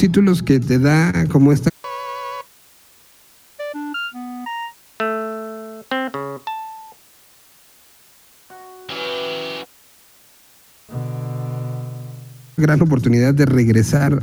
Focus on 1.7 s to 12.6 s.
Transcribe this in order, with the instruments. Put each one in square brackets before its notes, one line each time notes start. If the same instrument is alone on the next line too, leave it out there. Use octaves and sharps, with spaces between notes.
[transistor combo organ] B4 C#5
[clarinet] D5
D4
F6
B3
A#5
[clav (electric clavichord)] A3
C4
C#3
A5
[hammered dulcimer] F#4
[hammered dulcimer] E3 C#4 [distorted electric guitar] F#3 G4
[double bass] B2 D3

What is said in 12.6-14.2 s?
gran oportunidad de regresar